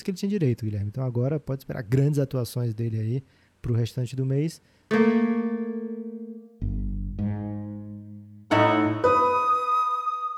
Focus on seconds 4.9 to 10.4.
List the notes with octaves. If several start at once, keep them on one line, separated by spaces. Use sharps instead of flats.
A3 A#3
G1
G#2
A2 D#4 E4 F#5
B4 D#6